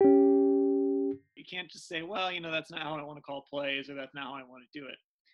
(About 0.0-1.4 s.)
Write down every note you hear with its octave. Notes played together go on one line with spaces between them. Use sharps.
C#4 G4